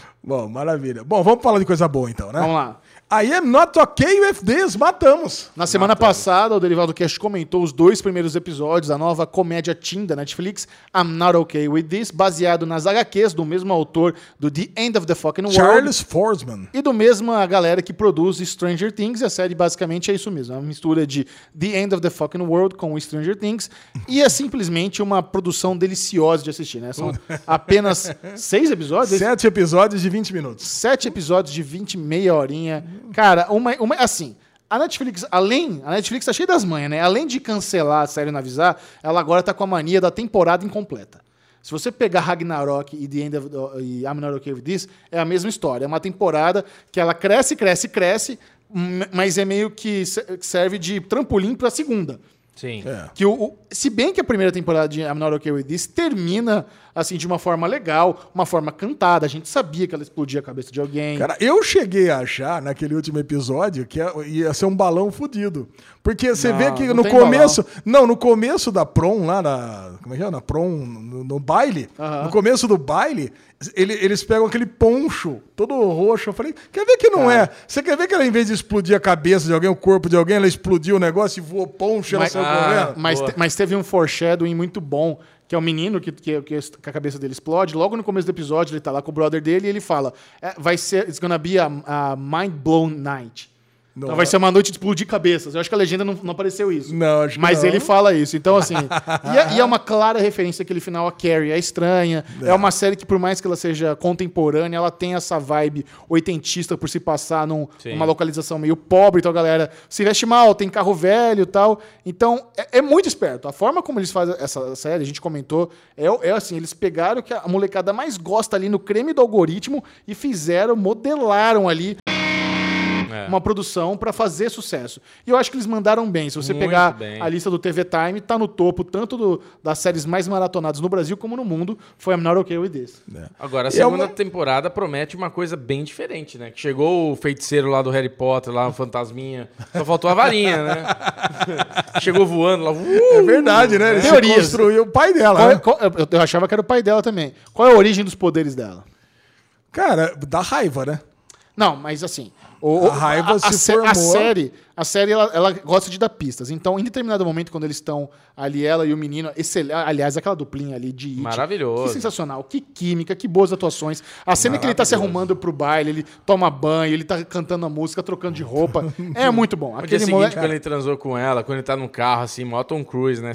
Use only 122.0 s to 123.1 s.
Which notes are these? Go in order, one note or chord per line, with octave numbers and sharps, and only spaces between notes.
F#2 D#4